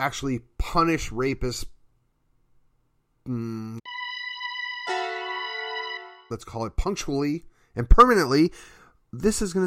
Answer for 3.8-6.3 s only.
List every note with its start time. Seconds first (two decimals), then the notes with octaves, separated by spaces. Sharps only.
3.85 B5
4.87 F#4 A4 F5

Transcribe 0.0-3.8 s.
actually punish rapists, mm,